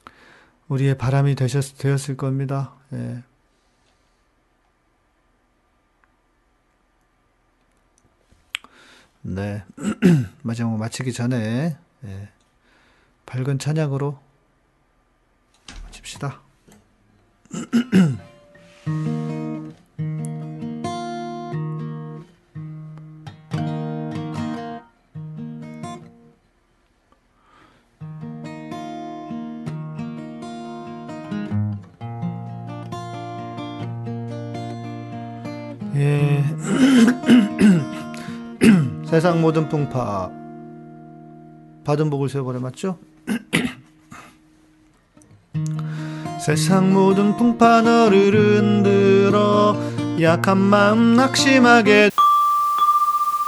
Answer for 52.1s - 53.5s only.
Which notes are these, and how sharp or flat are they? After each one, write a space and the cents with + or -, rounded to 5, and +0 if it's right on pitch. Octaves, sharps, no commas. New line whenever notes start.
D6 +0
D6 +20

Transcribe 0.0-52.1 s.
우리의 바람이 되셨 되었을 겁니다. 예. 네. 마지막 마치기 전에 예. 밝은 찬양으로 마칩시다. 세상 모든 풍파 받은 복을 세워버려 맞죠? 세상 모든 풍파 너를 흔들어 약한 마음 낙심하게